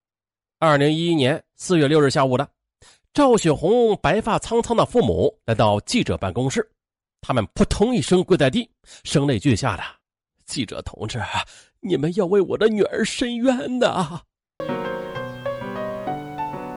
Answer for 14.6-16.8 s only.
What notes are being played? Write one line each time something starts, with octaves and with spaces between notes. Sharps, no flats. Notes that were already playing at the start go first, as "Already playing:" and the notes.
Already playing: D#3 C5 C#5
F#3 A#3
C5
B2 C5
C#5
G3 B3
D#5
D3 F#5
A5
F#3 B3 D4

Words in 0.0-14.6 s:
二零一一年四月六日下午的，赵雪红白发苍苍的父母来到记者办公室，他们扑通一声跪在地，声泪俱下的：“记者同志，你们要为我的女儿伸冤呐！”